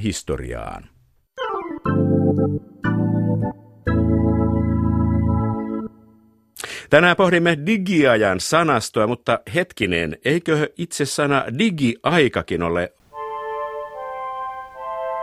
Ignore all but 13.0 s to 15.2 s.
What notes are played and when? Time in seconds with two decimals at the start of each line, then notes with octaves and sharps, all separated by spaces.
13.11 A4 D5 A5 C6
13.92 C5 G5 C6
14.74 C5 E5 A5 C6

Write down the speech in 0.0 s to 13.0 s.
historiaan. Tänään pohdimme digiajan sanastoa, mutta hetkinen, eikö itse sana digiaikakin ole